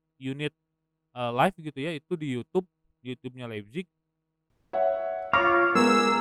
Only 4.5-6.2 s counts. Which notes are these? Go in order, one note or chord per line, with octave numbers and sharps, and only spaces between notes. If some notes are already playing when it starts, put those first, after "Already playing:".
C#5 E5 F#5
F4 C#5 F5 C#6 D6 A#6
G#3 B3 G#4 A#4 E6